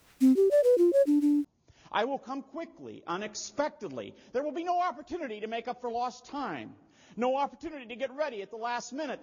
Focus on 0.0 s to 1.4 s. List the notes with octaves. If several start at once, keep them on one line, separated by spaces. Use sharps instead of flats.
C4
G4
D5
B4
F4
C#5
D4
D4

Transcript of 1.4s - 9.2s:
I will come quickly, unexpectedly. There will be no opportunity to make up for lost time. No opportunity to get ready at the last minute.